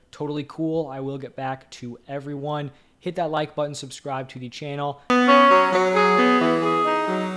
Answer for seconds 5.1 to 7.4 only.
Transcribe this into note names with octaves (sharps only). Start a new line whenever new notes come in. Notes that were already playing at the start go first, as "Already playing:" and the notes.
Already playing: B3
C#4
F#3
F#3
G#4
B3
E3
G#4
D#4
F#3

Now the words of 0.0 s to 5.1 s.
Totally cool. I will get back to everyone. Hit that like button, subscribe to the channel.